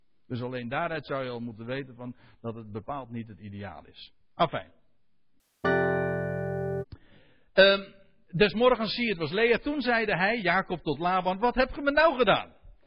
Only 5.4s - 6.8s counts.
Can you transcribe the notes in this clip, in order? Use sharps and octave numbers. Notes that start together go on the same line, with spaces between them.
F2 C3 G4 D5 F#6 A#6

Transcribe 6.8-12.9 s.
Um, des morgens zie je, het was Lea. Toen zeide hij, Jacob tot Laban, wat hebt ge me nou gedaan?